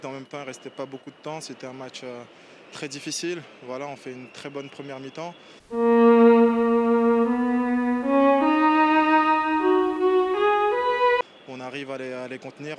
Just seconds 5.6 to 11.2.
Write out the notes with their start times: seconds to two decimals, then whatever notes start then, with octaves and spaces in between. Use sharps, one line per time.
5.75 A#3
6.53 A#3
7.29 B3
8.06 C#4
8.45 D#4
9.59 F#4
9.98 F#4
10.36 G#4
10.75 B4